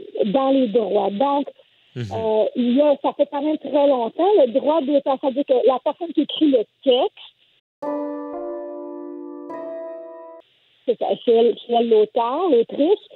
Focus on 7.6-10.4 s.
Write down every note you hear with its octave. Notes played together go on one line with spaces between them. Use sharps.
D4 B4
F4
E4 D#5